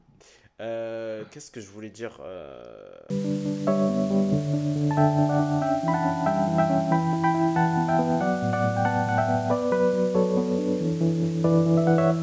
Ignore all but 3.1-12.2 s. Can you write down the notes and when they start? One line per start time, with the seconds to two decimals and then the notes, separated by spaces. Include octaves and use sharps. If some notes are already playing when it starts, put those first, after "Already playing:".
Already playing: D3 G3 B4
3.24 D4
3.46 D4
3.67 G3 C#5 E5
3.89 B3
4.11 G3
4.32 D3
4.54 D4
4.76 D3
4.91 A5
4.97 D3 E5 G5
5.19 D4
5.29 D5 F#5
5.40 D4
5.61 C#4 E5 G5
5.83 E3 B5
5.94 F#5 A5
6.05 C#4
6.26 G3 E5 G5
6.48 E3
6.58 E5 G5
6.70 C#4
6.91 E3 G5 B5
7.13 E4
7.24 G5 B5
7.35 E4
7.56 E3 F#5 A5
7.77 B3
7.88 E5 G5
7.99 B3
8.20 F#3 D5 F#5
8.42 A2
8.53 D5 F#5
8.64 A2
8.77 G5
8.85 B3 F#5 A5
9.07 A2 F#5
9.18 E5 G5
9.28 B3
9.50 B3 B4 D5
9.72 F#3 B4
9.94 F#3
10.15 F#3 A4 C#5
10.37 B3
10.59 D4
10.80 E3
11.01 E3
11.23 E3
11.44 E3 B4 D5
11.66 E3
11.77 E5
11.87 E3 F#5
11.98 C#5 E5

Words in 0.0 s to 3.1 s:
Euh, Qu'est-ce que je voulais dire Euh,